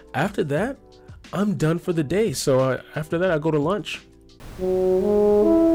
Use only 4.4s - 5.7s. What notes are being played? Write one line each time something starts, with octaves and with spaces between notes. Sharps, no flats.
F#3
G#3
E4